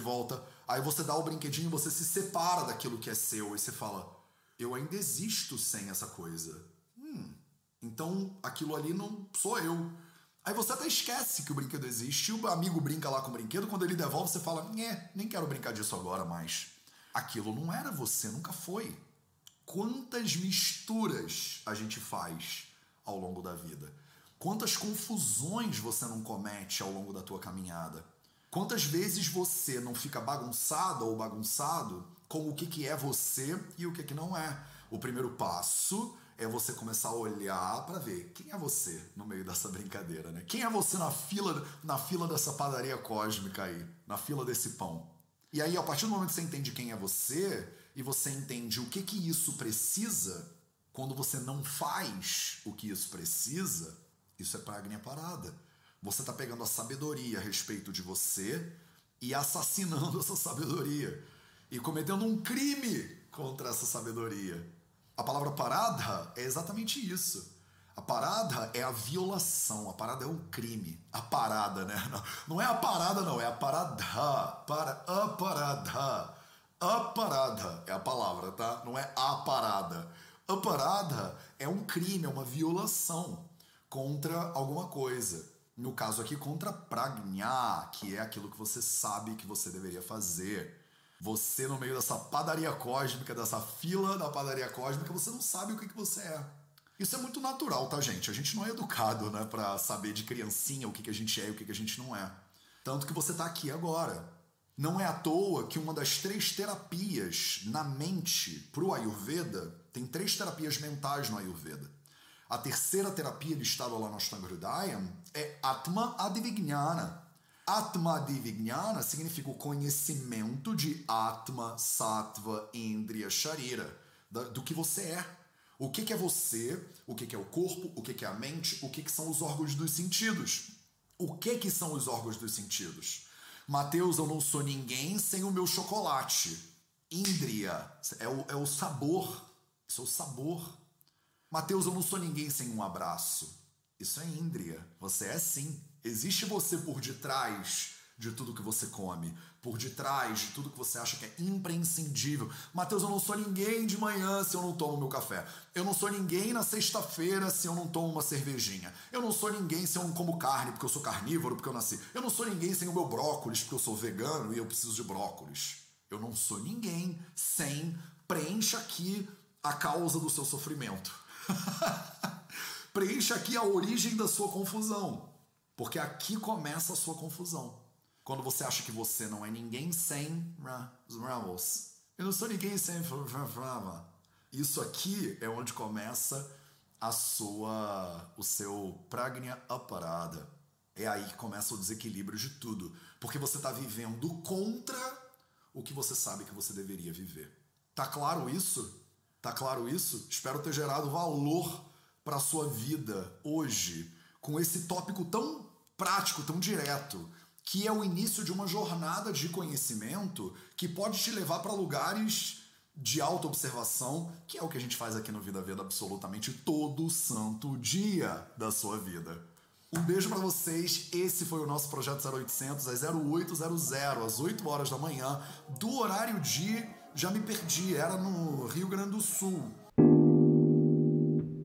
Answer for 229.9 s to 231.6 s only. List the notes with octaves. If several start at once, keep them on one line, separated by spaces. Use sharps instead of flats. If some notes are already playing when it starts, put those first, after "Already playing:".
D#3 A#3 B3 D4 F4 G4